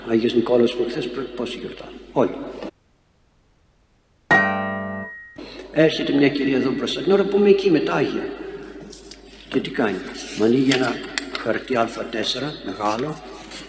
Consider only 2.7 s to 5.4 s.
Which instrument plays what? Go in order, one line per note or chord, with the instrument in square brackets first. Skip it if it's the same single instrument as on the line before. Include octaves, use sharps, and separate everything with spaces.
[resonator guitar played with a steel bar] G2 A3 G5 [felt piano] A#6